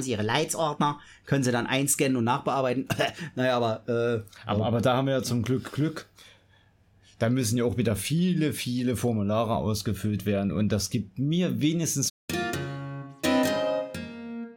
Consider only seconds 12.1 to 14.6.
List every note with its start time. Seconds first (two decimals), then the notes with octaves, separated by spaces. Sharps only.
12.29 A#3 F4
12.53 C#3
13.23 C4 D4 E4 B4 C#5 D#5
13.43 C#3 C5 D#5
13.94 A#3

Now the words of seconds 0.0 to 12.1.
sie ihre Leitsordner, können sie dann einscannen und nachbearbeiten. naja, aber, äh, Aber, aber da haben wir ja zum Glück Glück. Da müssen ja auch wieder viele, viele Formulare ausgefüllt werden und das gibt mir wenigstens